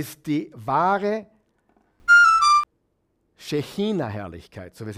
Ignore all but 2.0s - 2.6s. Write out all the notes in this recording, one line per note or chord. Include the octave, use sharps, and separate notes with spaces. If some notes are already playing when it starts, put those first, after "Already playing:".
F6
E6
D6